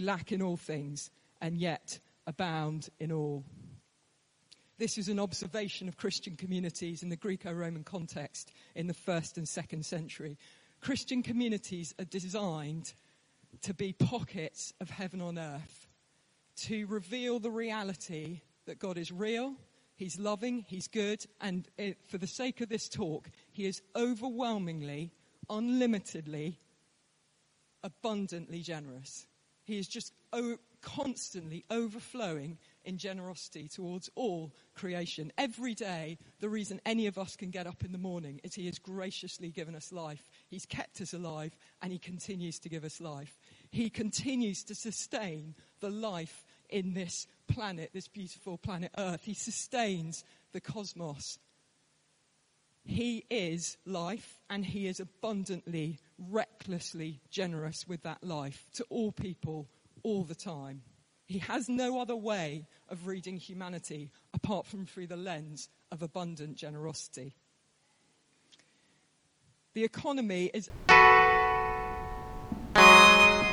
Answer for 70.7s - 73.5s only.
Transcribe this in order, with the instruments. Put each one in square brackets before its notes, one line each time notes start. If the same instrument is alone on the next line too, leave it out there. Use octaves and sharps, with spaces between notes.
[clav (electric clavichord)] F#4 A4 B4
[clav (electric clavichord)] F#3 G#3 [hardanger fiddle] C6 D#6